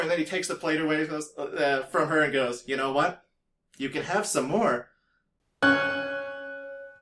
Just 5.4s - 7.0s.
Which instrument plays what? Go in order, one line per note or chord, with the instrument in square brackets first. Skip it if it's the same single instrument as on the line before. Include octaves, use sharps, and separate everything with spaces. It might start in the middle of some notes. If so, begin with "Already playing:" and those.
[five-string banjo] C#4 [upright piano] F#6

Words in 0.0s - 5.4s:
And then he takes the plate away goes, uh, from her and goes, you know what? You can have some more,